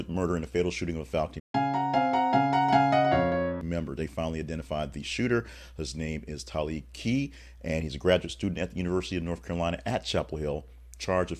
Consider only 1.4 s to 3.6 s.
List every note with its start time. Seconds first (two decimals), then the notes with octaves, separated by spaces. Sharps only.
1.54 C#3 F5 G#5
1.74 F#5 A#5
1.93 C4 F5 G#5
2.13 F#5 A#5
2.33 C#3 F5 G#5
2.53 F#5 A#5
2.68 F#5
2.72 C#3 F5 G#5
2.92 D#5 F#5
3.05 F#5
3.11 F2 C#5 F5
3.32 C#5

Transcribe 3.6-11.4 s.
member. They finally identified the shooter. His name is Tali Key, and he's a graduate student at the University of North Carolina at Chapel Hill. Charged with